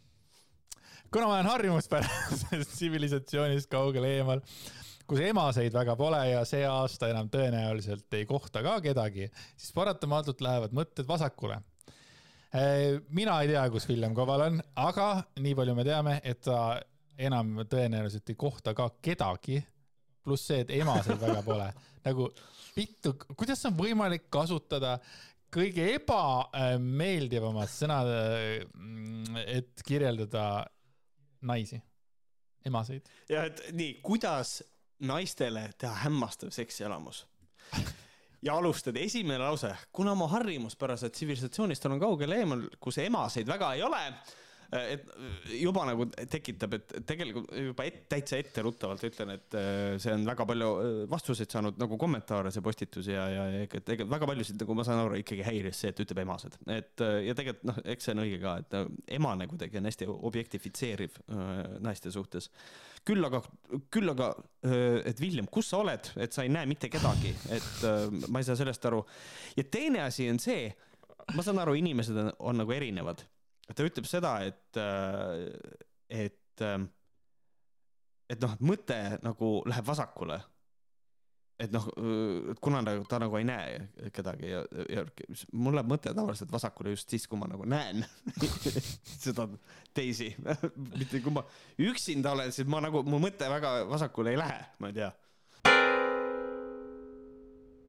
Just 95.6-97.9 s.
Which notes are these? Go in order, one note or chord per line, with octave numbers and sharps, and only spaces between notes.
C4 G#4 A#4 B4 D5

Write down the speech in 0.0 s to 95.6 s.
kuna ma olen harjumuspäraselt tsivilisatsioonist kaugel eemal, kus emaseid väga pole ja see aasta enam tõenäoliselt ei kohta ka kedagi, siis paratamatult lähevad mõtted vasakule mina ei tea, kus Villem Koval on, aga nii palju me teame, et ta enam tõenäoliselt ei kohta ka kedagi. Pluss see, et emasid väga pole. nagu vittu, kuidas on võimalik kasutada kõige ebameeldivamat sõna, et kirjeldada naisi, emasid. ja et nii, kuidas naistele teha hämmastav seksielamus? ja alustad esimene lause, kuna ma harjumuspäraselt tsivilisatsioonist olen kaugel eemal, kus emasid väga ei ole et juba nagu tekitab, et tegelikult juba et, täitsa etteruttavalt ütlen, et äh, see on väga palju äh, vastuseid saanud nagu kommentaare, see postitus ja, ja, tegelikult väga paljusid, nagu ma saan aru, ikkagi häiris see, et ütleb emased. et äh, ja tegelikult noh, eks see on õige ka, et emane kuidagi on hästi objektifitseeriv naiste suhtes. küll aga, küll aga, et William, kus sa oled, et sa ei näe mitte kedagi, et ma ei saa sellest aru. ja teine asi on see, ma saan aru, inimesed on, on nagu erinevad ta ütleb seda, et, äh, et, äh, et noh, mõte nagu läheb vasakule. et noh, kuna nagu ta nagu ei näe kedagi ja, ja mul läheb mõte tavaliselt vasakule just siis, kui ma nagu näen seda teisi mitte kui ma üksinda olen, siis ma nagu, mu mõte väga vasakule ei lähe, ma ei tea.